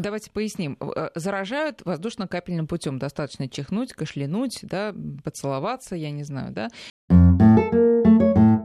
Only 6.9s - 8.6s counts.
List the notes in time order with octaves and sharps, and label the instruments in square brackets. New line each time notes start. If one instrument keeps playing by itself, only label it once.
[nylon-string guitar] F2
A2
A4
A#3
A3
C#5
A2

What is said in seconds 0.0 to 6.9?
Давайте поясним. Э, заражают воздушно-капельным путем. Достаточно чихнуть, кашлянуть, да, поцеловаться, я не знаю, да.